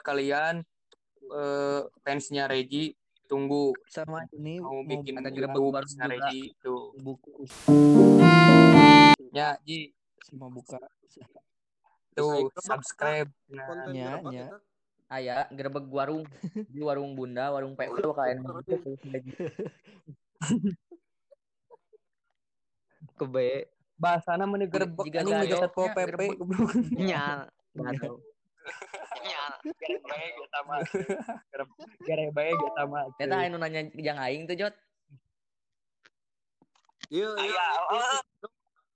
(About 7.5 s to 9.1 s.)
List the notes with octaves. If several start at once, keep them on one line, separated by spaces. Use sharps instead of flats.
D3
G3 A#3
E3 F4
A#3 C#4 E4
D2 D4